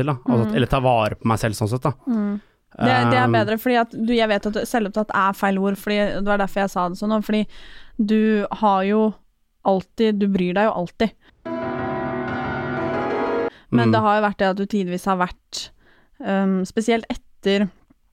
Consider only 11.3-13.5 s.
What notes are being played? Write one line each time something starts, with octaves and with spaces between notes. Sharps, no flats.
B2 E4
C#2
C#2
B2
B2
C#2
C#2
B2
G2 E4
C#4 G#4
C#4 A#4
C#4 A#4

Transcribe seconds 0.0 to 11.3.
til, da. Altså, mm. Eller ta vare på meg selv, sånn sett, da. Det, det er Um, bedre, fordi at du, jeg vet at selvopptatt er feil ord, fordi det var derfor jeg sa det sånn, fordi du har jo alltid, du bryr deg jo alltid,